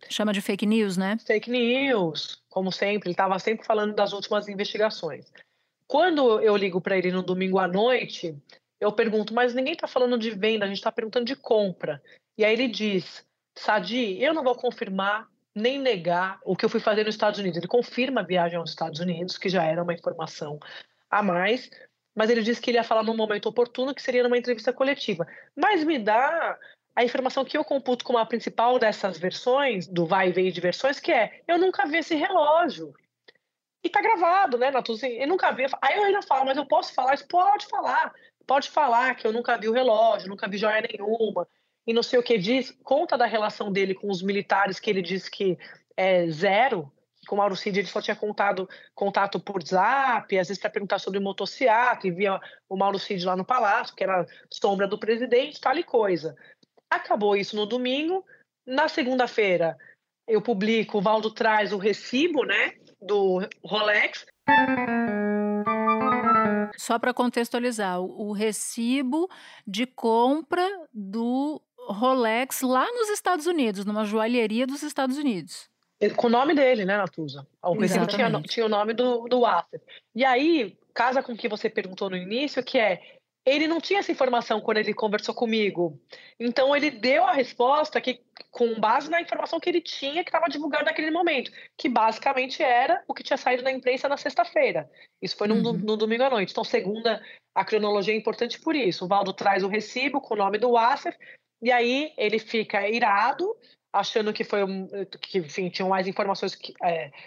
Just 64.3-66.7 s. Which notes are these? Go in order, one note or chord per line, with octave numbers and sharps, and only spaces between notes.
C#4 A5
C4
C4
B3
A#3
G#3
A3 D6
D6
C4 D#6
B3
A#3 E6
A3
G#3